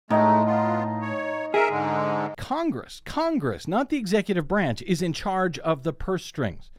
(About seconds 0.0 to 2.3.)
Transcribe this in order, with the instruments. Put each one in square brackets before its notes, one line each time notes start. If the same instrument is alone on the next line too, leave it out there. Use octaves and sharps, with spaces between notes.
[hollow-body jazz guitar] A2 [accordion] G#3 A3 [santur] D#4 D#5 A#5
[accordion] B3 F4
C#5
[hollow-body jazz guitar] G#4 [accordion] A#4 E5
[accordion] G#2 D3 G#3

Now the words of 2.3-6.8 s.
Congress, Congress, not the executive branch, is in charge of the purse strings.